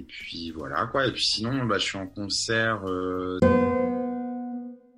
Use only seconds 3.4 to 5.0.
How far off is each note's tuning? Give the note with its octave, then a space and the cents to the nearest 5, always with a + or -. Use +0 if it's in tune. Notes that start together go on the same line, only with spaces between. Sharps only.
B3 -20 C5 -35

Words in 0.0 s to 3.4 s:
puis voilà quoi. Et puis sinon, bah, je suis en concert euh,